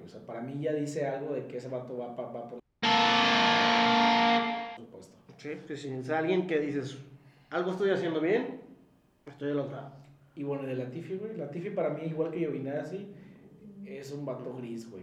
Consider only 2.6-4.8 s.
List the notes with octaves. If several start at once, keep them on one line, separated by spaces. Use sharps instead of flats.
A#3 A4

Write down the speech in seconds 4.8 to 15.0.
supuesto. Sí, sí, sí. Es alguien que dices, algo estoy haciendo bien, estoy del otro lado. Y bueno, de Latifi, güey. Latifi para mí, igual que Giovinazzi, es un vato gris, güey.